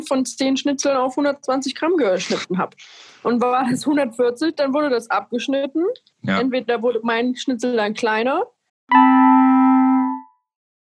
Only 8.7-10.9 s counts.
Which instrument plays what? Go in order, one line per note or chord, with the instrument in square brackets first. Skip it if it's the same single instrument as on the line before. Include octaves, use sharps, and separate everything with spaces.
[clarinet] C4 [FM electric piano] A5 B5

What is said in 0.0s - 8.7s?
von zehn Schnitzeln auf 120 Gramm geschnitten habe. Und war es 140, dann wurde das abgeschnitten. Ja. Entweder wurde mein Schnitzel dann kleiner